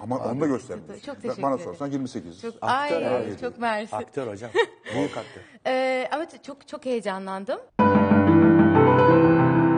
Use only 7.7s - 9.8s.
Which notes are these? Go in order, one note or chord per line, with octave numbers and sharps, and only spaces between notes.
G2 B4
G2
G2
E3
G2
G2
C3 A4
B4
C3
B4
E3 C5
E2
C3
E3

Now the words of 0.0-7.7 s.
Ama onu da göstermiyorsun. Çok teşekkür Bana ederim. sorsan 28. Çok, Aktör ay, abi. çok mersi. Aktör hocam. Büyük aktör. Ee, evet çok çok heyecanlandım.